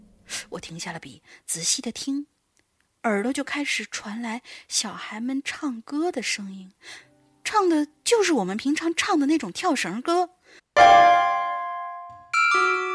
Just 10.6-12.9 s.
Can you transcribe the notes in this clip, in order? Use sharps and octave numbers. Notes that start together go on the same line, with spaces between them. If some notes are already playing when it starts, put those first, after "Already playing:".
D5 F5 G5 C6 G#6
E6 F6 D7
F#4 D6